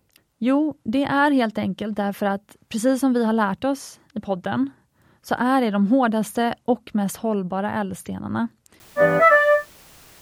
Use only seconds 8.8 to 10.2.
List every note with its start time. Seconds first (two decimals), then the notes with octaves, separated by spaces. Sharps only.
8.97 G2 E3 B3 D5
9.09 D5
9.20 E5
9.31 D5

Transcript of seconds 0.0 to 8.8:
Jo, det är helt enkelt därför att precis som vi har lärt oss i podden, så är det de hårdaste och mest hållbara ädelstenarna.